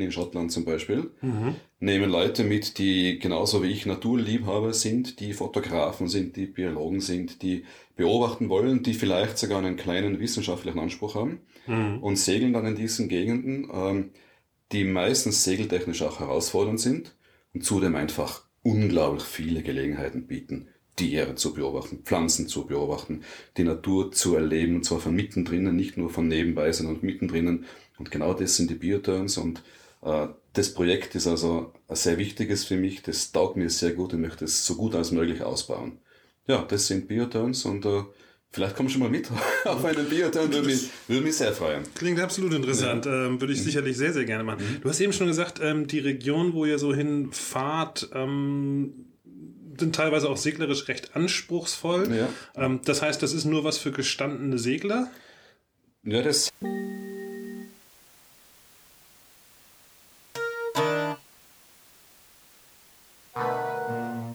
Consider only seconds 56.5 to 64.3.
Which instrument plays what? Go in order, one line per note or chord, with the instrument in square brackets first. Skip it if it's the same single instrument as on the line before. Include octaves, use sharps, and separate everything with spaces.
[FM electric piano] G3 A#3 G4 A#6
[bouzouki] A#4
D#3 D4 E4
[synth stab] B2 D3 A3 [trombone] A#4 [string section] B4 [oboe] F#5
[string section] A#2